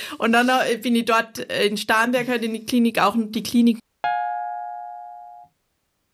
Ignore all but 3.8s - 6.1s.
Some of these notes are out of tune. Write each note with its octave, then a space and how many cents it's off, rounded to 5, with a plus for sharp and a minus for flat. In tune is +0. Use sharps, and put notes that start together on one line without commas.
F5 +35 G#5 +0